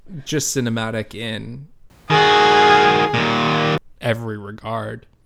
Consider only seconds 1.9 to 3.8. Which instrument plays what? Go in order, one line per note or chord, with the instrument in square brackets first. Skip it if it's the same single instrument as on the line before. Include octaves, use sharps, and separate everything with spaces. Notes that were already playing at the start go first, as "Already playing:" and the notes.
[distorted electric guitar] D#3 F#4 [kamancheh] G#4
[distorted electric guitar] D#2 A#2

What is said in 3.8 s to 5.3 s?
every regard.